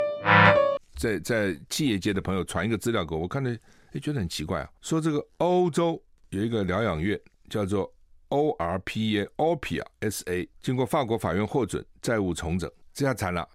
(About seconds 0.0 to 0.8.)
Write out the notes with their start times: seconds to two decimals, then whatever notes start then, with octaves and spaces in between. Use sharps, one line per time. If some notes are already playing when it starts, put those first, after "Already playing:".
Already playing: D5
0.23 G#2 E3 G3
0.45 D5
0.56 C#5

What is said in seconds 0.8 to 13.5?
在在企业界的朋友传一个资料给我，我看着诶觉得很奇怪啊，说这个欧洲有一个疗养院叫做。O R P A O P I A S A 经过法国法院获准债务重整，这下惨了。